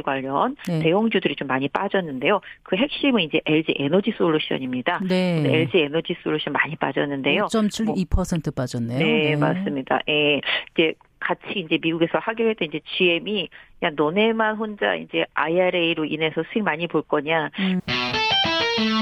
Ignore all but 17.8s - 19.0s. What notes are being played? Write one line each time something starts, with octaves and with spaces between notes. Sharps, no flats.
B2
A4
G5
E4
A#4
A3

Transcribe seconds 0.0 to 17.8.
관련 네. 대형주들이 좀 많이 빠졌는데요. 그 핵심은 이제 LG 에너지 솔루션입니다. 네. LG 에너지 솔루션 많이 빠졌는데요. 5.72% 뭐, 빠졌네요. 네, 네, 맞습니다. 예. 이제 같이 이제 미국에서 하기로 했던 이제 GM이 야 너네만 혼자 이제 IRA로 인해서 수익 많이 볼 거냐 음.